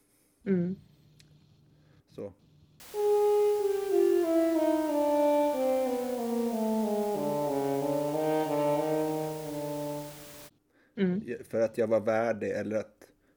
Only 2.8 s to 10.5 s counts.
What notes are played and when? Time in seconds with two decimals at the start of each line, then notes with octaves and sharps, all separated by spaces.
2.94 G#4
3.60 G4
3.91 F4
4.24 E4
4.56 D#4
4.89 D4
5.54 C4
5.87 B3
6.18 A#3
6.51 A3
6.84 G#3
7.16 D3
7.49 C#3
7.81 D3
8.13 D#3
8.46 D3
8.78 D#3
9.43 D3